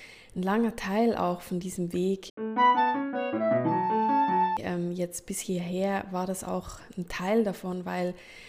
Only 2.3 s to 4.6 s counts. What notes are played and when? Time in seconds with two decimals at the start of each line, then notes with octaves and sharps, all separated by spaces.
2.37 A3
2.56 B3 B5
2.74 B3 A5
2.94 C#4
3.13 B3 C#5
3.32 A2 C#5
3.38 E5
3.51 B2
3.64 E3 A5
3.70 F#3
3.90 A3
4.09 C#4
4.28 F#3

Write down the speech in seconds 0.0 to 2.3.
ein langer Teil auch von diesem Weg.